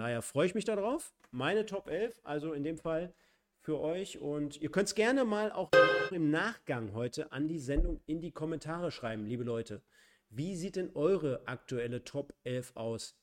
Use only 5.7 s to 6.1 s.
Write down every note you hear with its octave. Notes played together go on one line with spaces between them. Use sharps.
G#4 C5